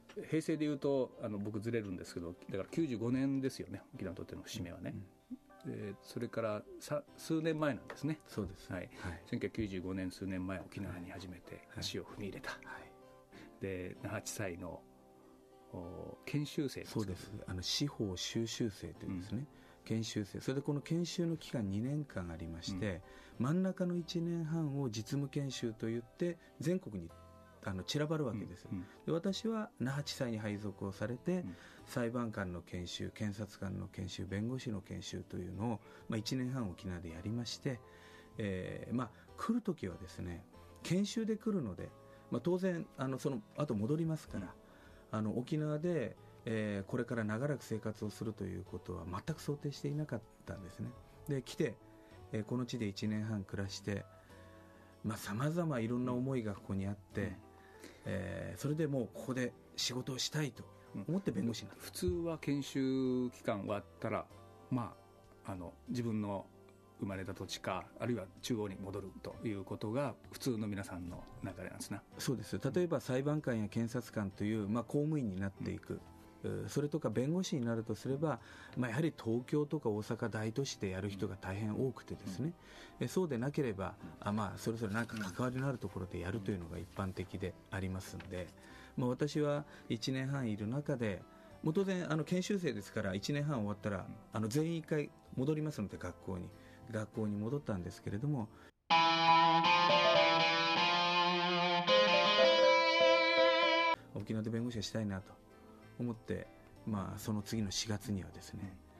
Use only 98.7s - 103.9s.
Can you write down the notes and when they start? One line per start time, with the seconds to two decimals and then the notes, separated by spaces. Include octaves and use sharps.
98.91 E3 G#5 B5
99.28 G#5 B5
99.65 F3 A5 C6
99.89 F3 D5
100.05 E5
100.15 E3 D5
100.40 E3
100.77 F3
101.88 G#3 C5
102.08 F3
102.14 D5
102.25 G#3
102.38 C5 E5
102.44 E4
102.58 C5
102.63 D5
103.00 C5 E5
103.37 C5 E5
103.62 D5